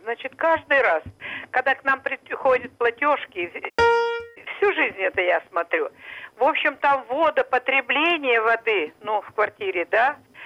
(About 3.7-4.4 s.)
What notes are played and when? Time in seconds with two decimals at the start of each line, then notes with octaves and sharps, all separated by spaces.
3.78 A#4